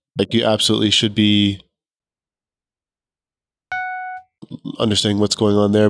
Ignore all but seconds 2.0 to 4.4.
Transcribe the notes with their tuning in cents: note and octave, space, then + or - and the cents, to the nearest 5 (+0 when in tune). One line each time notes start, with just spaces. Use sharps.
F#5 +0